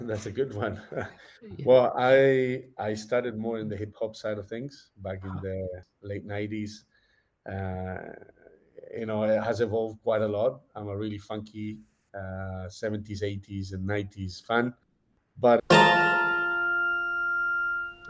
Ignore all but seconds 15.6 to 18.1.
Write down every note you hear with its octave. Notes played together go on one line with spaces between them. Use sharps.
F3 G#3 F4 D#5 A5 A#5 F6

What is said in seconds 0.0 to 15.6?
that's a good one. yeah. Well, I I started more in the hip hop side of things back in the late '90s. Uh, you know, it has evolved quite a lot. I'm a really funky uh, 70s, 80s, and 90s fan, but